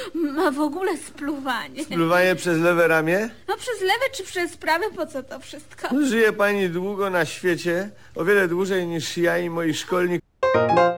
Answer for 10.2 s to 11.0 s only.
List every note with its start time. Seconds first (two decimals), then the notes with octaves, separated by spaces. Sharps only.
10.43 C5
10.54 A#2 A#4 D#5
10.69 F3 G#5
10.77 C5 F5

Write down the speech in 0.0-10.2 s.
ma w ogóle spluwanie? Pluwanie przez lewe ramię? No przez lewe czy przez prawe, po co to wszystko? Żyje pani długo na świecie, o wiele dłużej niż ja i moi szkolni